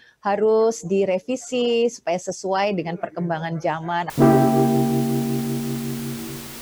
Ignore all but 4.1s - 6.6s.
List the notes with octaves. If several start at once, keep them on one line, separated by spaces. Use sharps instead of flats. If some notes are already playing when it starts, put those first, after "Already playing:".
C#3 A#3 E4 G4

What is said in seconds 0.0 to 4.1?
harus direvisi supaya sesuai dengan perkembangan zaman.